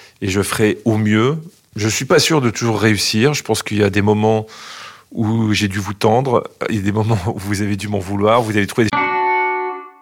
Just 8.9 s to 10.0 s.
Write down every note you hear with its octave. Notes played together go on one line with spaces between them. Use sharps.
D4 F#4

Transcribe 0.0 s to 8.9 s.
et je ferai au mieux. Je suis pas sûr de toujours réussir. Je pense qu'il y a des moments où j'ai dû vous tendre. Il y a des moments où vous avez dû m'en vouloir, vous avez trouvé des